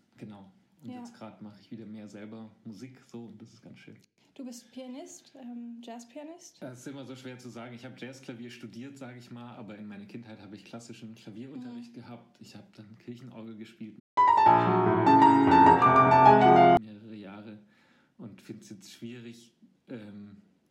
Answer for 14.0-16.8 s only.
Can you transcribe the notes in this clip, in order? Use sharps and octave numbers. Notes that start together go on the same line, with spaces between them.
B5
A#5
A5
A#1 G#5
F#3
A2
C#3 A5
A#5
C#3
F2 A5
E1 A#5
D6
C3
D6
C3 A5
G#3 G#5
F#5
F3
F5